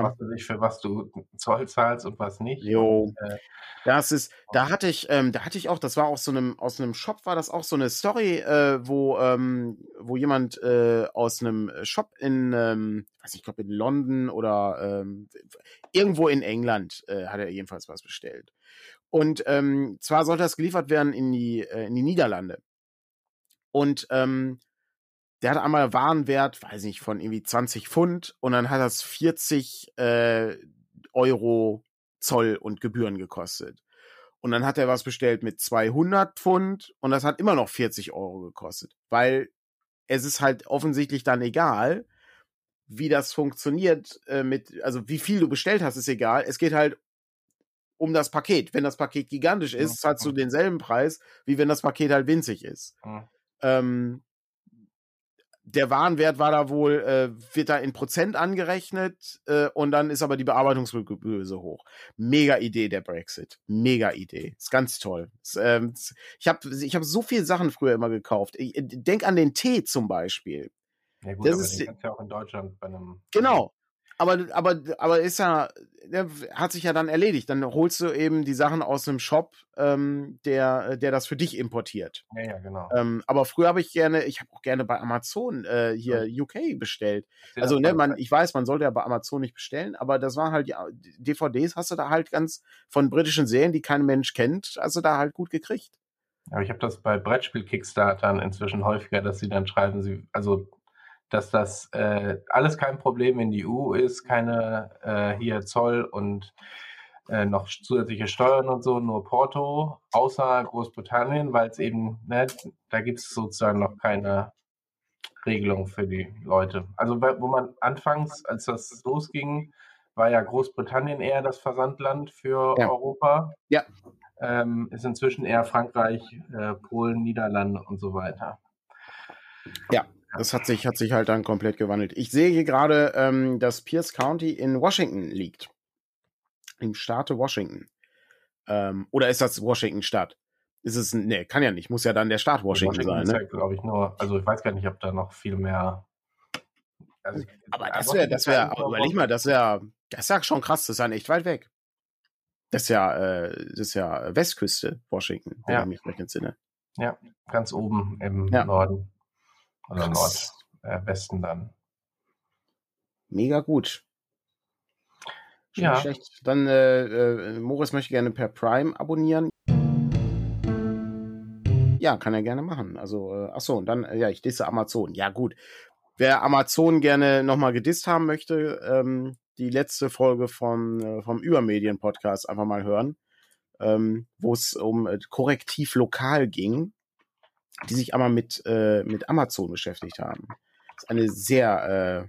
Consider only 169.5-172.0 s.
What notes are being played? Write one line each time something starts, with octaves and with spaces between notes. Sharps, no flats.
B2 D3 E3 A#3
A1 A2
A2 A3
G2 C3